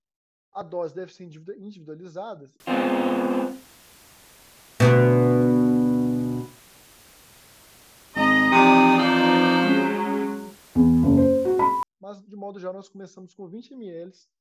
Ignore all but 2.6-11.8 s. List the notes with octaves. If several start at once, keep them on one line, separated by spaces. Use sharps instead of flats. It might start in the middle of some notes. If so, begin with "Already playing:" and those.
G#3 B3 C4 F4
D2 B2
G#1 D#5 A#5
F2 C3 E3 D#4 D5 D#6
F3 C5
F#3 G#3 C#4
E2
F#1
C5
F#4
B5